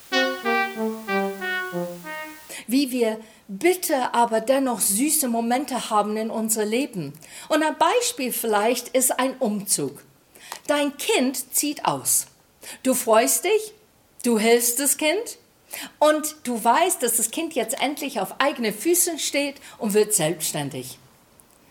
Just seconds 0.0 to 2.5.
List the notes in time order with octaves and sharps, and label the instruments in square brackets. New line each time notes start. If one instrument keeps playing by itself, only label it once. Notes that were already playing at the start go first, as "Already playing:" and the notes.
[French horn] C4 [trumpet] F#4
[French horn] A#3 [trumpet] G4
[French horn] A3
[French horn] G3 [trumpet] G4
[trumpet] F#4
[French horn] F3
[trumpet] D#4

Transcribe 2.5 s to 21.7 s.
wie wir bitte aber dennoch süße Momente haben in unser Leben. Und ein Beispiel vielleicht ist ein Umzug. Dein Kind zieht aus. Du freust dich, du hilfst das Kind und du weißt, dass das Kind jetzt endlich auf eigene Füßen steht und wird selbstständig.